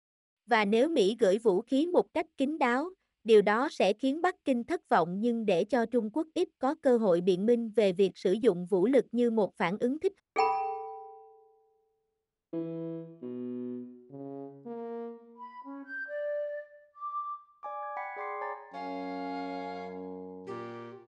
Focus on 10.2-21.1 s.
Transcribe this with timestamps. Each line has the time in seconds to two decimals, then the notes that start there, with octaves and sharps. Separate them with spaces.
10.36 G#4 A4 G5 B5
12.53 E3
13.22 B2
14.10 C#3
14.66 A#3
15.36 B5
15.64 C#4
15.84 G6
16.07 D5
16.95 D6
17.63 D5 G#5 D6
17.83 G#6
17.97 F#5 G5 B5 G#6 B6 C#7
18.16 G#4 D5 G5 C6 D6 C7
18.41 C#5 G#5 A#5 A6
18.74 F#2 C#4 F5
20.47 A#2 G4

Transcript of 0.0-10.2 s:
Và nếu Mỹ gửi vũ khí một cách kín đáo, điều đó sẽ khiến Bắc Kinh thất vọng nhưng để cho Trung Quốc ít có cơ hội biện minh về việc sử dụng vũ lực như một phản ứng thích